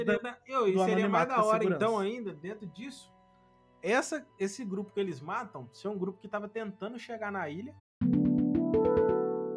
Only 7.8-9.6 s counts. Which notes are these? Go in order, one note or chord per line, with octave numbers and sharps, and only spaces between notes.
D3 F#3 A3 B3
D4
B3
D4
E4
A4
B4
A4
F#4